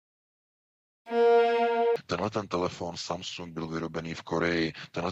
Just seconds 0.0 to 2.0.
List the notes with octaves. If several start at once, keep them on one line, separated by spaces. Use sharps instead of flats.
A#3